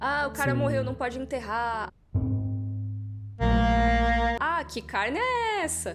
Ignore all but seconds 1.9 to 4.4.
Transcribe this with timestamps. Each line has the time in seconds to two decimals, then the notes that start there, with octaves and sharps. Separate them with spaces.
2.14 G#2 C4
3.41 A#1 F#3 A3 A#3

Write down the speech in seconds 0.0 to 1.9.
Ah, o cara Sim. morreu, não pode enterrar.